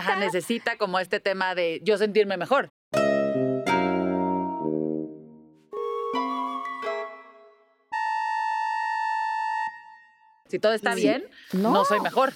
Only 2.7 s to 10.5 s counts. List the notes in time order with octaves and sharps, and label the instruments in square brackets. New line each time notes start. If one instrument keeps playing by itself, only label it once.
[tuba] C#2 [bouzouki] D#5 E5
[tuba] C3
[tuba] F#2 [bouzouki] D#4 E4 F5
[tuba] D#2
[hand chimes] G#4 A#4 [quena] C#6
[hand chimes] C4 [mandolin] F5 B5 D6
[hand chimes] B6
[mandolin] A#3 G#4 E5
[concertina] A5 A#5